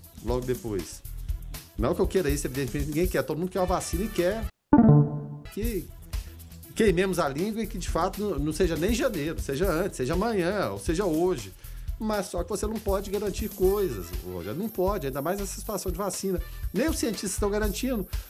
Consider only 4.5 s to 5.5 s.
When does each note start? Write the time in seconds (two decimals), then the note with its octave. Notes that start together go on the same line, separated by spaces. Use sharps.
4.73 D4
4.78 A#3
4.83 A3
4.88 D3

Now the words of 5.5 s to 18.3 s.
que queimemos a língua e que de fato não seja nem janeiro, seja antes, seja amanhã, ou seja hoje. Mas só que você não pode garantir coisas, hoje. Não pode, ainda mais nessa situação de vacina. Nem os cientistas estão garantindo.